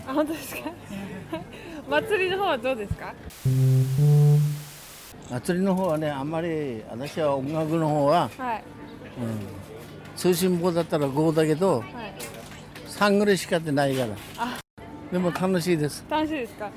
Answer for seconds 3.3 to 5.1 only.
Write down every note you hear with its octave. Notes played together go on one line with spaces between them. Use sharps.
C3
D3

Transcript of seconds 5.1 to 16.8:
祭りの方はね、あんまり私は音楽の方は、はい。うん、通信簿だったら5だけど、はい。3ぐらいしかってないから。あ。でも楽しいです。楽しいですか？